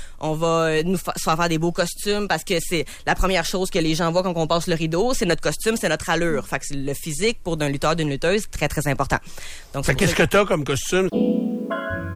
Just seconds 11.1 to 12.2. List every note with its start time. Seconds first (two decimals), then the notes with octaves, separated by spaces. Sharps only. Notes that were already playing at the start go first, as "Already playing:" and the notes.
11.12 F#3 G#3 A3 B3 C#4 E4
11.70 C#5 E5 C6 F6 F#6 G#6
11.90 F#2 E3